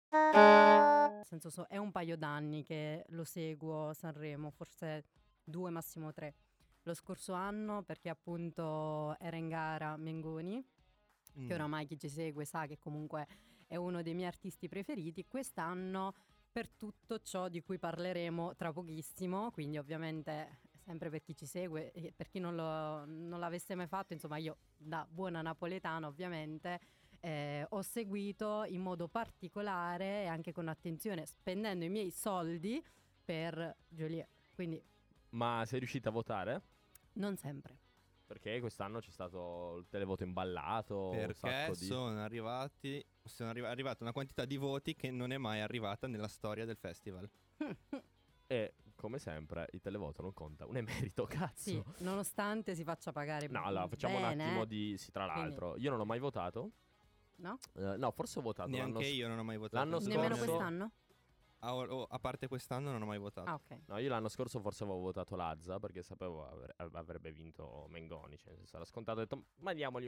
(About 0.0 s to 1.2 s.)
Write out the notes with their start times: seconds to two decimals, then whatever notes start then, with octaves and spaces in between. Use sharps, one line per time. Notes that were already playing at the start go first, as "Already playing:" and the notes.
0.13 D#4
0.33 G#3 D4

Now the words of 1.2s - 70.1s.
senso so- è un paio d'anni che lo seguo Sanremo, forse due, massimo tre. Lo scorso anno perché appunto era in gara Mengoni, Mm. che oramai chi ci segue sa che comunque è uno dei miei artisti preferiti. Quest'anno per tutto ciò di cui parleremo tra pochissimo, quindi ovviamente sempre per chi ci segue e per chi non, lo- non l'avesse mai fatto, insomma io da buona napoletana ovviamente eh, ho seguito in modo particolare e anche con attenzione, spendendo i miei soldi per Joliet, quindi Ma sei riuscita a votare? non sempre. Perché quest'anno c'è stato il televoto imballato. un Perché sacco di... sono arrivati. Sono arri- arrivata una quantità di voti che non è mai arrivata nella storia del festival. E come sempre il televoto non conta un emerito, cazzo. Sì, nonostante si faccia pagare No, allora facciamo un bene, attimo di. Sì, tra Quindi- l'altro, io non ho mai votato. No? Eh, no, forse ho votato l'anno Neanche s- io non ho mai votato. l'anno Nemmeno scorso- quest'anno? A, a parte quest'anno non ho mai votato. Ah, ok. No, io l'anno scorso forse avevo votato Lazza perché sapevo avre- avrebbe vinto Mengoni. Cioè, era scontato. Ho detto, ma diamogli